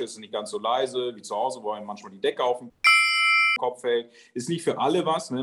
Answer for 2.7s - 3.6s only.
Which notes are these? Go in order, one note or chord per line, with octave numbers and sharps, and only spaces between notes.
E6 C7 D7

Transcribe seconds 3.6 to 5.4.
Kopf fällt. Ist nicht für alle was, ne?